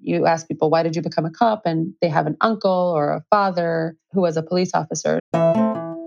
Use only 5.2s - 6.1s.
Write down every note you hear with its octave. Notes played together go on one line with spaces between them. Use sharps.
E3 E5
A3 C4
E3